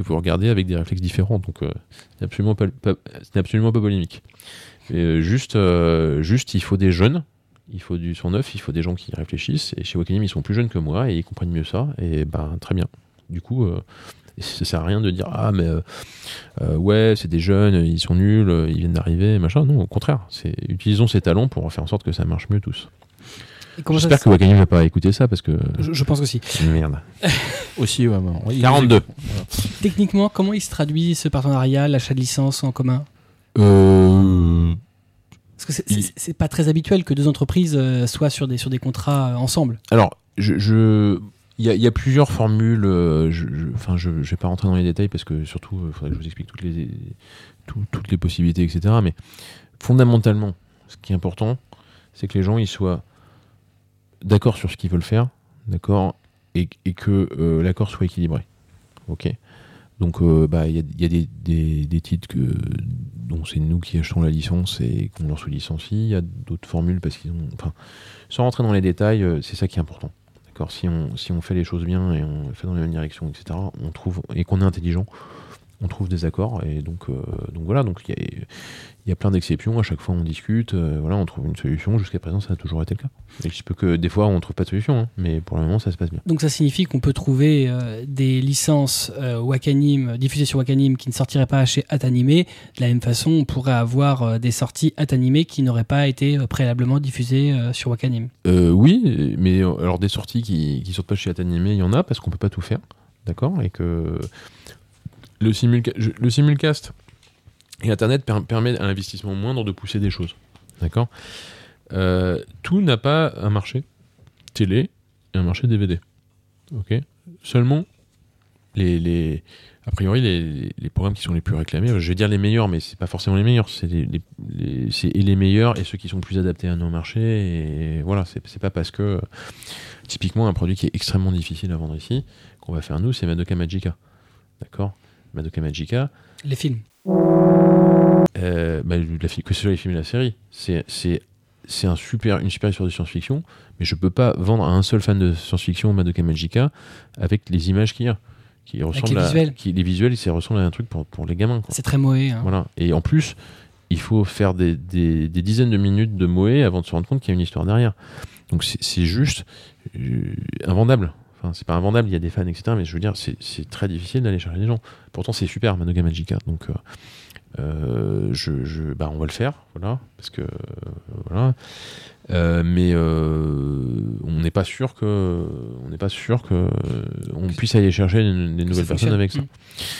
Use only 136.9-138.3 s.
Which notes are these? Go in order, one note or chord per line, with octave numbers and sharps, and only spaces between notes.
E3 F#3